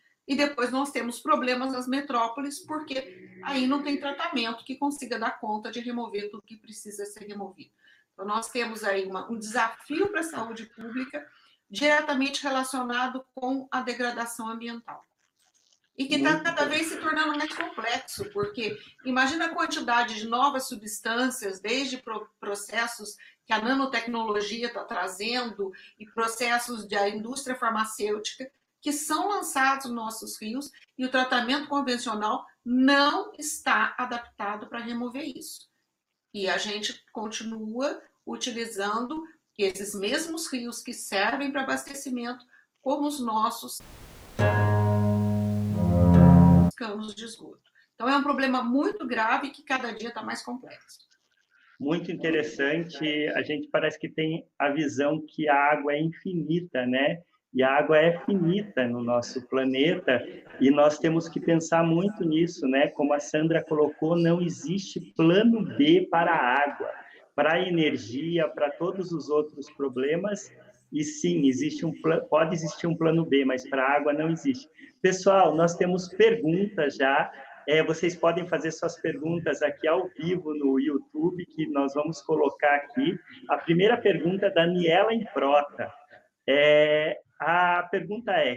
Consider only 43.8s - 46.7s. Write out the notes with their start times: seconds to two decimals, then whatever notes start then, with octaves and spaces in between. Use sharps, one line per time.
44.39 G#2 G#3
45.72 F2
46.14 C#2